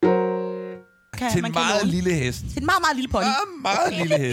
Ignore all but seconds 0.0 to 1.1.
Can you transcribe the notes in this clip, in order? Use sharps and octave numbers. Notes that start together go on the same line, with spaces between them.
F#3 A#4 C5